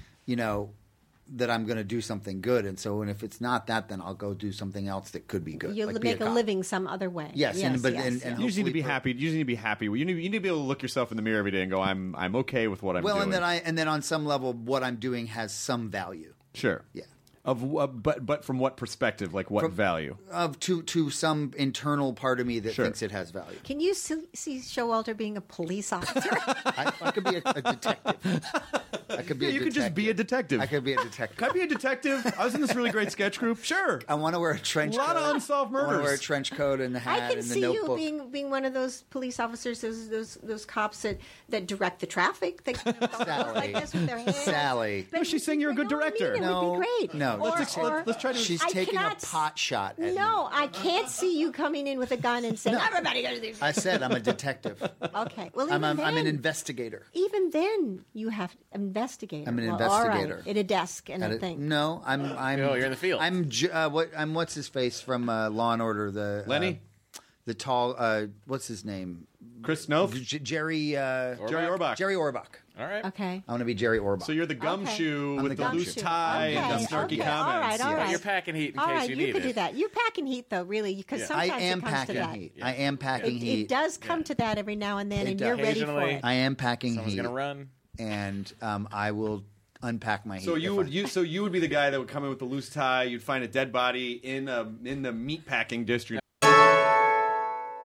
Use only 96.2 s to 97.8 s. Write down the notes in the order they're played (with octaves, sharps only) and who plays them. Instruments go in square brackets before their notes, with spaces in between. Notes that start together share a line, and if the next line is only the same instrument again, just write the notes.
[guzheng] A4 B4 C#5 E5